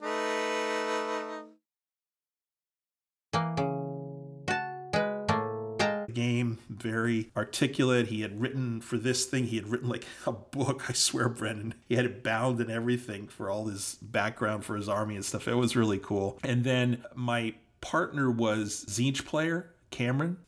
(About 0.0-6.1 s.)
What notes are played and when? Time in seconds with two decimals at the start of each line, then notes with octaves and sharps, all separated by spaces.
0.02 A3 D#4 B4
3.33 E3 A#3
3.57 C#3
4.48 F#4 A5
4.93 G#3 B4
5.28 A2 A3 A#3
5.79 G#3 F5 G5 A5 A#5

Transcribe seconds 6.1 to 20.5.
game, very articulate. He had written for this thing, he had written like a book, I swear, Brendan. He had it bound and everything for all his background for his army and stuff. It was really cool. And then my partner was Tzeentch player Cameron.